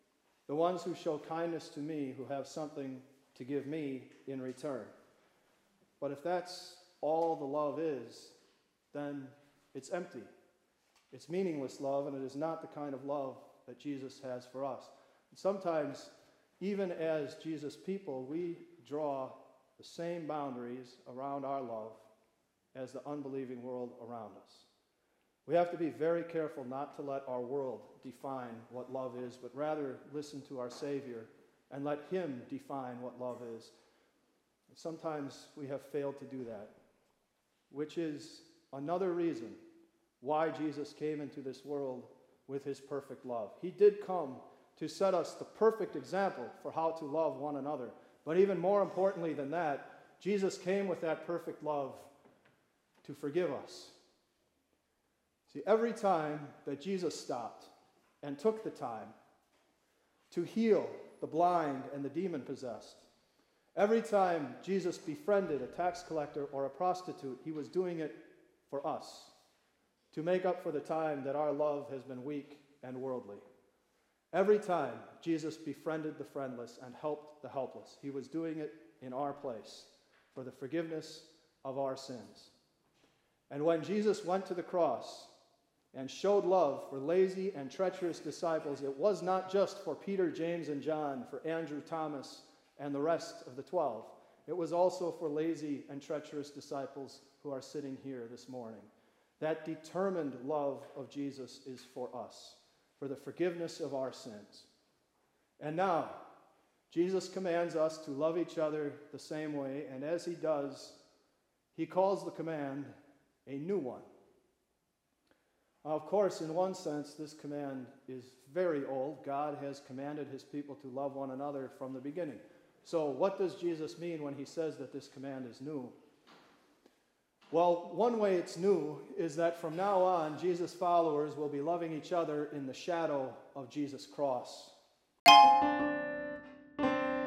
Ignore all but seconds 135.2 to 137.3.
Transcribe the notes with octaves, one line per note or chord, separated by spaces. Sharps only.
D4 F5 G#5 C6
C4
D4
D4
D4
C4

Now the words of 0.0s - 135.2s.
The ones who show kindness to me, who have something to give me in return. But if that's all the love is, then it's empty. It's meaningless love, and it is not the kind of love that Jesus has for us. Sometimes, even as Jesus' people, we draw the same boundaries around our love as the unbelieving world around us. We have to be very careful not to let our world define what love is, but rather listen to our Savior and let Him define what love is. And sometimes we have failed to do that, which is another reason why Jesus came into this world with His perfect love. He did come to set us the perfect example for how to love one another. But even more importantly than that, Jesus came with that perfect love to forgive us. See, every time that Jesus stopped and took the time to heal the blind and the demon possessed, every time Jesus befriended a tax collector or a prostitute, he was doing it for us to make up for the time that our love has been weak and worldly. Every time Jesus befriended the friendless and helped the helpless, he was doing it in our place for the forgiveness of our sins. And when Jesus went to the cross and showed love for lazy and treacherous disciples, it was not just for Peter, James, and John, for Andrew, Thomas, and the rest of the twelve. It was also for lazy and treacherous disciples who are sitting here this morning. That determined love of Jesus is for us for the forgiveness of our sins. And now, Jesus commands us to love each other the same way, and as he does, he calls the command a new one. Of course, in one sense, this command is very old. God has commanded his people to love one another from the beginning. So, what does Jesus mean when he says that this command is new? Well, one way it's new is that from now on, Jesus' followers will be loving each other in the shadow of Jesus' cross.